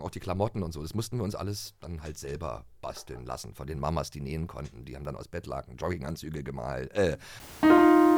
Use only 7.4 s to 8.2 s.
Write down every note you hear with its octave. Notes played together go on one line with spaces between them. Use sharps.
D#4
F4
D#4